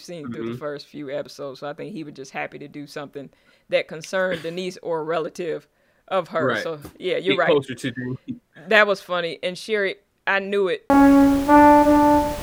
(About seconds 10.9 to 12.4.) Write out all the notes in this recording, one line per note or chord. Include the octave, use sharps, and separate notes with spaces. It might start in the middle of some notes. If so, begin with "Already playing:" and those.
Already playing: C#4
D4
D4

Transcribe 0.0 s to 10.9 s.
seen through the Mhm. first few episodes. So I think he was just happy to do something that concerned Denise or a relative of her. Right. So yeah, you're Get right. Closer to Denise. That was funny. And Cherie, I knew it.